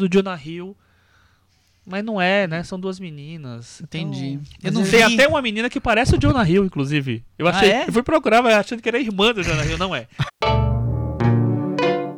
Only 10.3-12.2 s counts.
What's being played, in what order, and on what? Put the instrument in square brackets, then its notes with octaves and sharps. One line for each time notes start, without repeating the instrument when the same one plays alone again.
[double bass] C#2 A#2 [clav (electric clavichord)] A4 D5 E5
[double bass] A#1 D#2
[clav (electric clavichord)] A#2 [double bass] D3 F#3
[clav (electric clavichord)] F4 B4